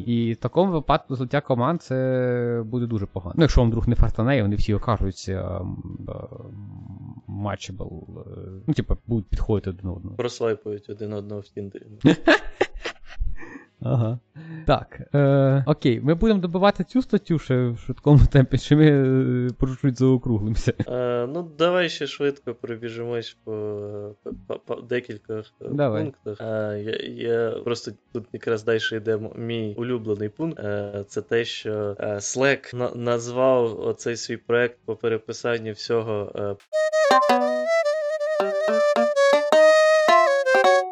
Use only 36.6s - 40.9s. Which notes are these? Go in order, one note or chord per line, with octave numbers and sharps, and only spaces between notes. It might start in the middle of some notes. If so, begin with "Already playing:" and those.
D#5
D#5
C#5
C4 D5
D5
B3 C#5
D5
D#5
E5
D5
D#5
D5
D#5
D5
D#5
D5
G3
D#5
D5
D#5
A3 D5
A#3 D5
C#5
D4 D5
D#4 D#5
F4 E5
C#5
C5
G4
F#4 C#5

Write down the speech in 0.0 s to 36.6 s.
І в такому випадку злиття команд це буде дуже погано. Ну, якщо вам друг не фартане, вони всі окажуться матчабл. Ну, типу, будуть підходити один одного. Прослайпують один одного в Тіндері. Ага. Так. Е, Окей, ми будемо добивати цю статтю ще в швидкому темпі, чи ми е, чуть заокруглимося? Е, Ну, давай ще швидко пробіжимось по, по, по декількох е, давай. пунктах. Е, я, я Просто тут якраз далі йде мій улюблений пункт. Е, Це те, що е, Slack на, назвав оцей свій проект по переписанню всього е,